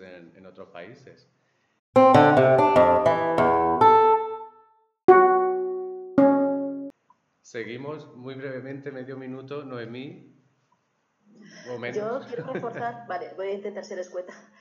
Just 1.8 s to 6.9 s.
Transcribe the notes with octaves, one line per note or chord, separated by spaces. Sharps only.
C4
D3
C3
D4
F2
E3
E2
A4
F#4
C#4